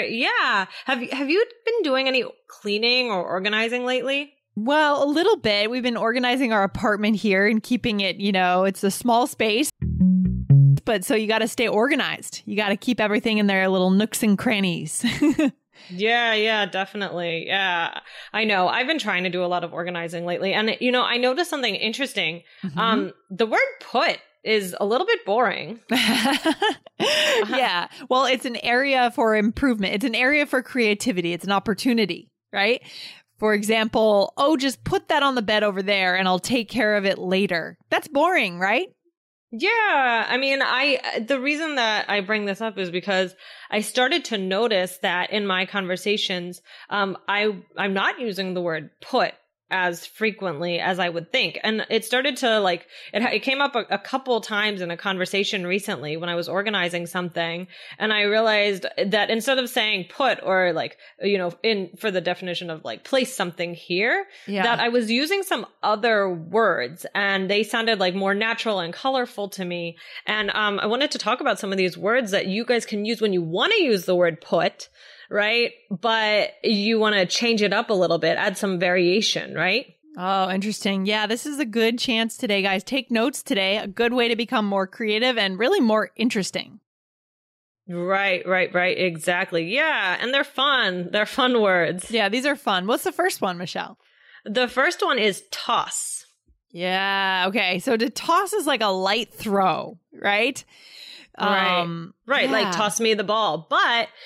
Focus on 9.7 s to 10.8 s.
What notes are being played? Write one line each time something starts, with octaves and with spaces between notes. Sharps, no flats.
D#1
F#3
B1
C#3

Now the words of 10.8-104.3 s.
but so you got to stay organized. You got to keep everything in their little nooks and crannies. Yeah, yeah, definitely. Yeah. I know. I've been trying to do a lot of organizing lately. And, you know, I noticed something interesting. Mm-hmm. Um, the word put is a little bit boring. yeah. Well, it's an area for improvement. It's an area for creativity. It's an opportunity, right? For example, oh, just put that on the bed over there and I'll take care of it later. That's boring, right? Yeah. I mean, I, the reason that I bring this up is because I started to notice that in my conversations, um, I, I'm not using the word put as frequently as I would think. And it started to like, it, it came up a, a, couple times in a conversation recently when I was organizing something. And I realized that instead of saying put or like, you know, in for the definition of like place something here, yeah. that I was using some other words and they sounded like more natural and colorful to me. And, um, I wanted to talk about some of these words that you guys can use when you want to use the word put right? But you want to change it up a little bit, add some variation, right? Oh, interesting. Yeah, this is a good chance today, guys. Take notes today. A good way to become more creative and really more interesting. Right, right, right. Exactly. Yeah. And they're fun. They're fun words. Yeah, these are fun. What's the first one, Michelle? The first one is toss. Yeah. Okay. So to toss is like a light throw, right? Um, right. Right. Yeah. Like toss me the ball, but